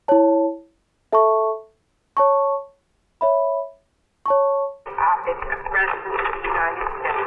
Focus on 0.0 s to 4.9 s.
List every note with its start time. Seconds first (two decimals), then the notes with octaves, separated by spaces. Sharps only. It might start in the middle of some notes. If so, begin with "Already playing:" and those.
0.08 E4 C#5 A5
1.12 A4 E5 A5 C#6
2.17 C#5 A5 C#6
3.21 C#5 E5 B5
4.26 C#5 A5 C#6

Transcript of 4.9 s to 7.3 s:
office of President of the United States.